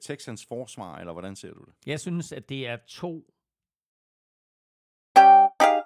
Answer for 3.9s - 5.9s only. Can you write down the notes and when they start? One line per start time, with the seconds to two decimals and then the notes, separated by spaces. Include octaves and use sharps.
5.16 G3 C#4 G4 G5
5.60 D#4 G4 G#4 F5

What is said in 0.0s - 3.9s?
Texans forsvar, eller hvordan ser du det? Jeg synes, at det er to